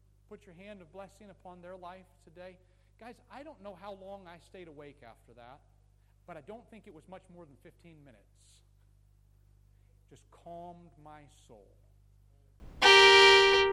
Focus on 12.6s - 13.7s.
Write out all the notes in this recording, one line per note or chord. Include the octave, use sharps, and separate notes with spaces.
G4 A#4